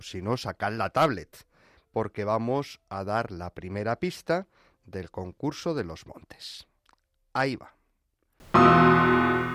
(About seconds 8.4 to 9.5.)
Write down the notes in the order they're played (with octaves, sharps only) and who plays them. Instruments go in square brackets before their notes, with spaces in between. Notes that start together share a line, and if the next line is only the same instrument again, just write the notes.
[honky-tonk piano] E2 B2 F4 C6 D#6 E6